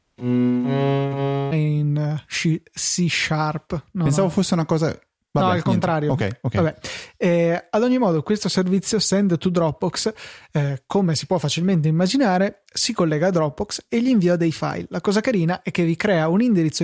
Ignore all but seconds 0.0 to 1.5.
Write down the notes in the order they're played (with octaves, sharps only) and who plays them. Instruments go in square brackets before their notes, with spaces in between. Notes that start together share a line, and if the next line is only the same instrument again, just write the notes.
[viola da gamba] B2
C#3
C#3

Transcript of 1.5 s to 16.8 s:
è in uh, C Sharp. No, pensavo no. fosse una cosa Vabbè, no, al contrario. Ok, ok. Eh, ad ogni modo, questo servizio Send to Dropbox, eh, come si può facilmente immaginare, si collega a Dropbox e gli invia dei file. La cosa carina è che vi crea un indirizzo